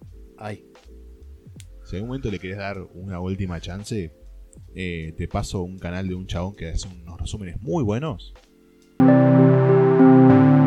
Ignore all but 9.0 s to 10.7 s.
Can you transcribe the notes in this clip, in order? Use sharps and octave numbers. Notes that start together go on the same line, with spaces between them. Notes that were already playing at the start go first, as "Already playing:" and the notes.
Already playing: C3 E3 C4
D5
G4
G4
C4
A2 D3 D5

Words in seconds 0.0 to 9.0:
Ay, Si en algún momento le querés dar una última chance, eh, te paso un canal de un chabón que hace unos resúmenes muy buenos.